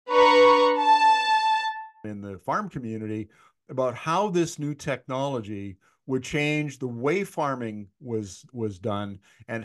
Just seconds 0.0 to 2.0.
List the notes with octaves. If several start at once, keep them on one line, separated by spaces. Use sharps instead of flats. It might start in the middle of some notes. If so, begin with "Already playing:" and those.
D4 B4 A#5 C#6
A5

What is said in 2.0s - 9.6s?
in the farm community about how this new technology would change the way farming was was done and